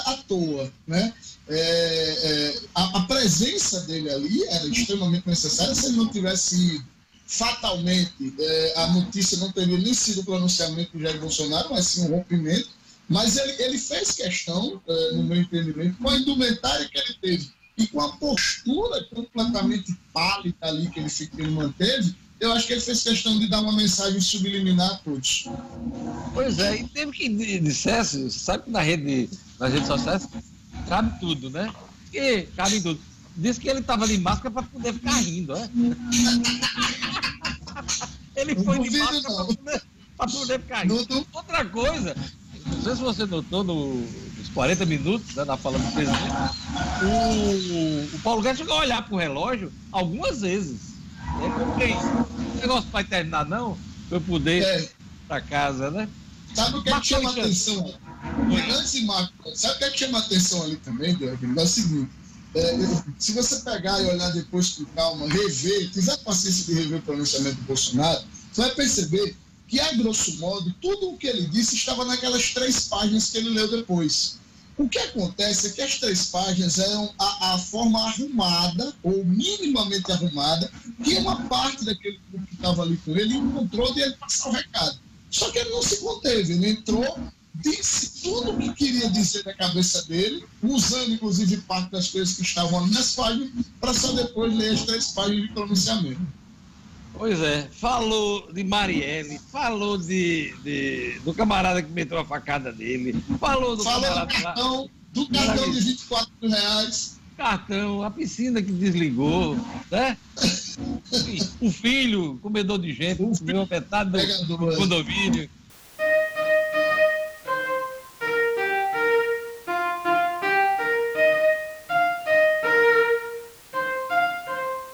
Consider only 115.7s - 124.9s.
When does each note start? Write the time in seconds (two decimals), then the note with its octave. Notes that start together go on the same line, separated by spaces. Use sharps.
115.99 D#5
116.36 D#5
116.73 D#5
117.47 C5
118.21 A#4
118.57 G4
118.94 A#4
119.68 F4
120.05 F4
120.42 G4
120.79 A#4
121.16 D#5
121.89 F5
122.26 D#5
122.63 A#4
123.73 C5
124.11 F5
124.47 C5